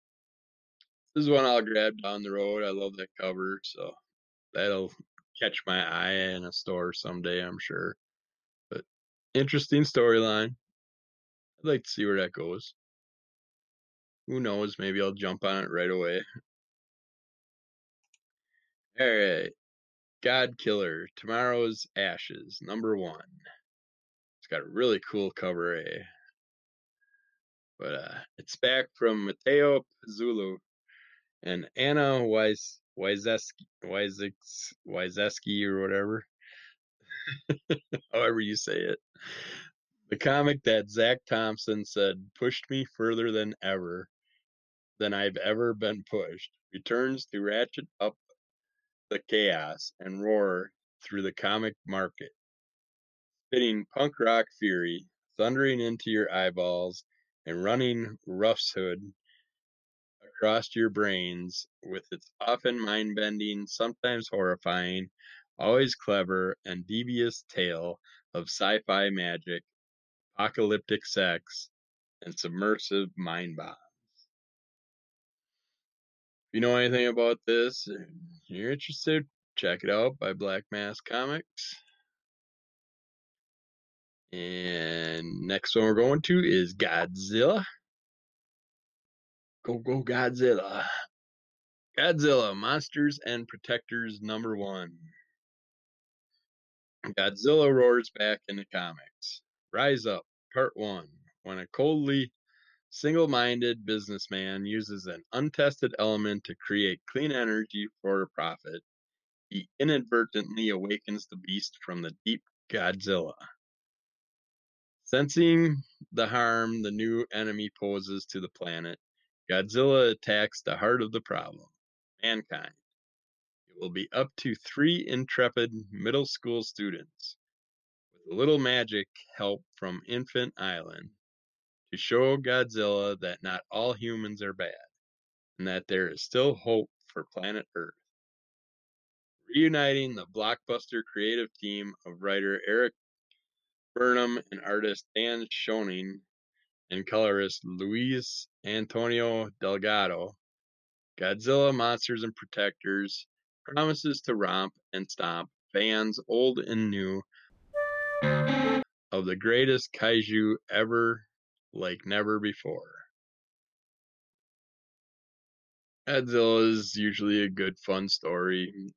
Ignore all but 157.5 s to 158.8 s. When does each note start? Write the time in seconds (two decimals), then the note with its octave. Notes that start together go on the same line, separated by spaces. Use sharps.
157.74 D5
158.23 D2 C5
158.48 C4 C#4
158.64 A4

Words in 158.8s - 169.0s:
of the greatest kaiju ever like never before. Godzilla is usually a good, fun story